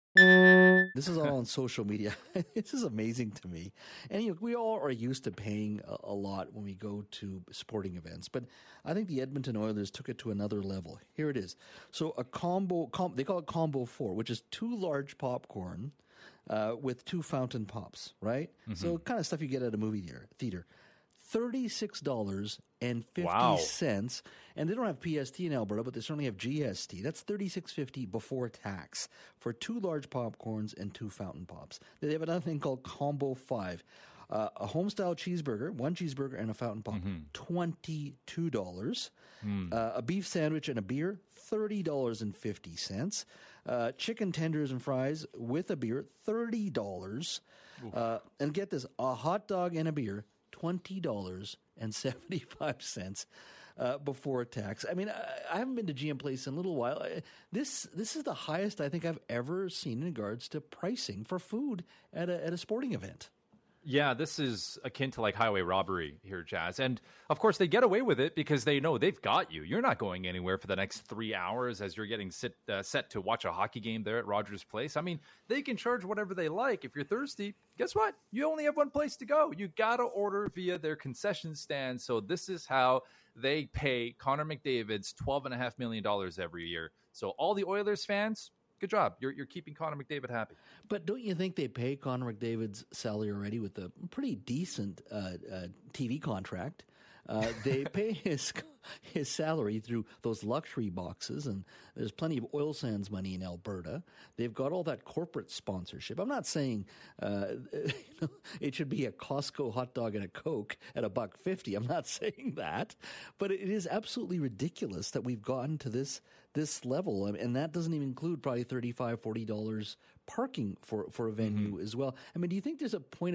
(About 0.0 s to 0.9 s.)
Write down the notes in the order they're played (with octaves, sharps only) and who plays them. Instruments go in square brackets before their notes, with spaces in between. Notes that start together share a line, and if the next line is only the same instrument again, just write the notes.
[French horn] F#3 [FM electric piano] A6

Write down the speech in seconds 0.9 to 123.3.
this is all on social media. this is amazing to me, and you know, we all are used to paying a, a, lot when we go to sporting events, but I think the Edmonton Oilers took it to another level. Here it is. So a combo, com- they call it combo four, which is two large popcorn uh, with two fountain pops, right? Mm-hmm. So kind of stuff you get at a movie theater. $36.50. Wow. And they don't have PST in Alberta, but they certainly have GST. That's $36.50 before tax for two large popcorns and two fountain pops. They have another thing called Combo 5. Uh, a homestyle cheeseburger, one cheeseburger and a fountain pop, mm-hmm. $22. Mm. Uh, a beef sandwich and a beer, $30.50. Uh, chicken tenders and fries with a beer, $30. Uh, and get this, a hot dog and a beer, $20.75 uh, before tax. I mean, I, I, haven't been to GM Place in a little while. This this is the highest I think I've ever seen in regards to pricing for food at a, at a sporting event. Yeah, this is akin to like highway robbery here, Jas. And of course, they get away with it because they know they've got you. You're not going anywhere for the next three hours as you're getting sit, uh, set to watch a hockey game there at Rogers Place. I mean, they can charge whatever they like. If you're thirsty, guess what? You only have one place to go. You got to order via their concession stand. So this is how they pay Connor McDavid's $12.5 million every year. So all the Oilers fans, good job. You're you're keeping Connor McDavid happy. But don't you think they pay Connor McDavid's salary already with a pretty decent uh, uh, TV contract? Uh, they pay his his salary through those luxury boxes, and there's plenty of oil sands money in Alberta. They've got all that corporate sponsorship. I'm not saying uh, it should be a Costco hot dog and a Coke at a buck fifty. I'm not saying that, but it is absolutely ridiculous that we've gotten to this this level, and that doesn't even include probably 35 40 dollars parking for for a venue mm-hmm. as well. I mean, do you think there's a point